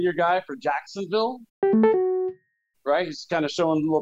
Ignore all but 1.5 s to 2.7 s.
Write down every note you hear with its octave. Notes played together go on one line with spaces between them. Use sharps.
G4
A3
A4
F#4